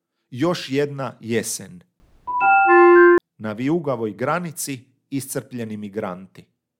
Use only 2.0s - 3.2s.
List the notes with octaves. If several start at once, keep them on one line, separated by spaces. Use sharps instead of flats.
B5
G5 F6 E7
F4
G6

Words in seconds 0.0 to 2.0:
Još jedna jesen.